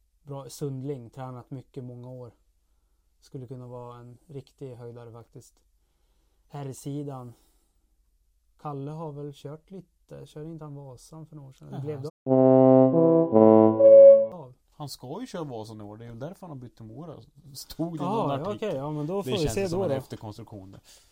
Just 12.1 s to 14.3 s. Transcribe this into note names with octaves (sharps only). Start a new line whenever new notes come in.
C3
E3
A2
C#5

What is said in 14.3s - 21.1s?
av? Han ska ju köra Vasan i år, det är väl därför han har bytt till Mora. Stod det i någon okej. artikel. Ja, men då får Det vi känns se då. en då. efterkonstruktion.